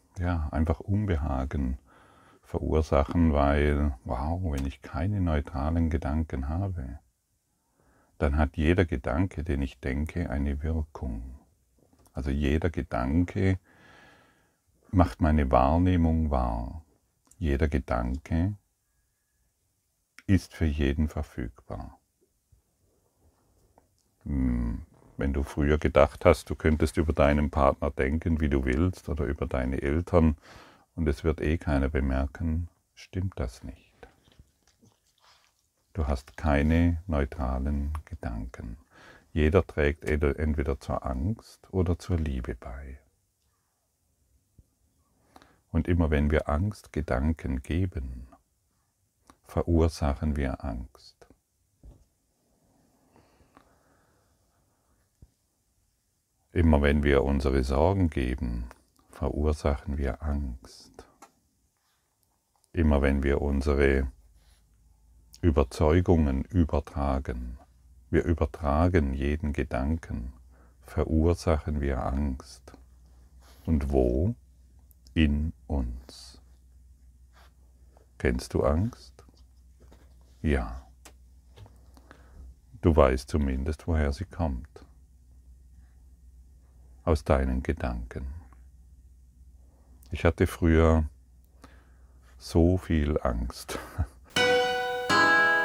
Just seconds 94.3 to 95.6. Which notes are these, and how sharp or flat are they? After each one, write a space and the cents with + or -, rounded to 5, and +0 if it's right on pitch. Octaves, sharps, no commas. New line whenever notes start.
B4 +0 F#5 +25
G#3 +0 E4 +5